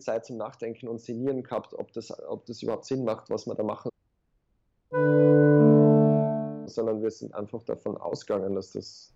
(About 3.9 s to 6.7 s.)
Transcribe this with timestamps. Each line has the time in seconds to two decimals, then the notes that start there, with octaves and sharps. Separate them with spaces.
4.93 D3 B4
5.58 A3